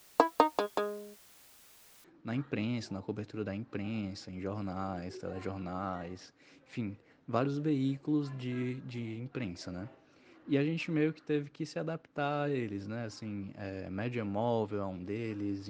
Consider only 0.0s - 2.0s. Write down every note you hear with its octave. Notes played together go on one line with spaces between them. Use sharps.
E4
D#4
G#3
G#3